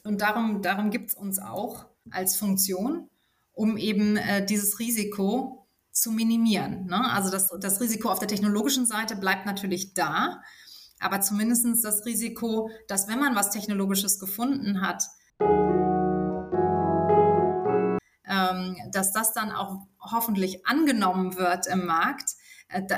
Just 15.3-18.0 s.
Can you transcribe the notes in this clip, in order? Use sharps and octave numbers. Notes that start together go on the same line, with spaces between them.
D#2 D#3 F#3 G#4
F#4
F#2 E3 G#3 F#4
E4
G#4
F#4
A#2 F#3 C#4 E4 G#4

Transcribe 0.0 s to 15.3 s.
Und darum, darum gibt's uns auch als Funktion, um eben äh, dieses Risiko zu minimieren. Ne? Also das, das Risiko auf der technologischen Seite bleibt natürlich da, aber zumindestens das Risiko, dass wenn man was Technologisches gefunden hat,